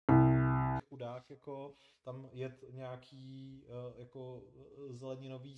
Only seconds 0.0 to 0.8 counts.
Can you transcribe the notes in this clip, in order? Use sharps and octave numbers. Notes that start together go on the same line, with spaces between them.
C2